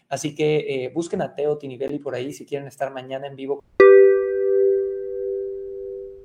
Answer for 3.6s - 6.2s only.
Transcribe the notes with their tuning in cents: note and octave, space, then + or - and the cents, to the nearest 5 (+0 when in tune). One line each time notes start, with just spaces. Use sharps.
G4 +0 B4 +0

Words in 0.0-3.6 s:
Así que eh, busquen a Teo Tinivelli por ahí si quieren estar mañana en vivo